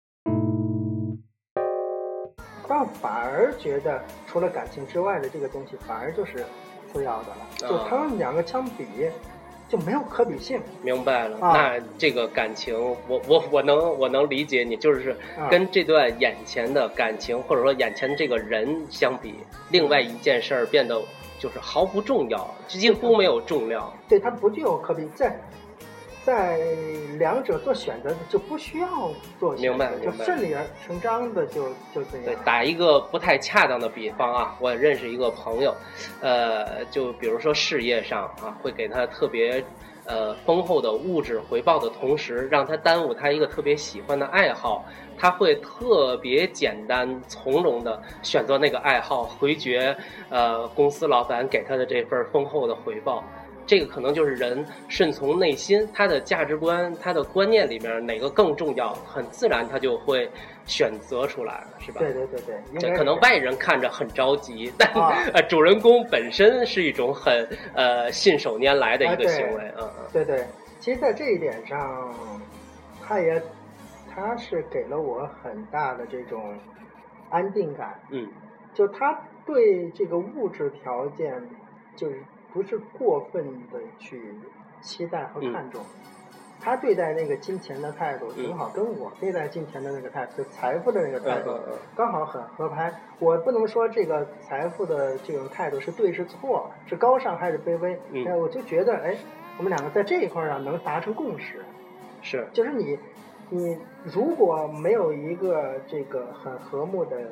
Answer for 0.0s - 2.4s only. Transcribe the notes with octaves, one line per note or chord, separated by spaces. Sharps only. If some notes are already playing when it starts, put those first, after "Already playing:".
G#2 B2 A3 D#4 E4
F#4 G#4 C5 D5 D#5 G5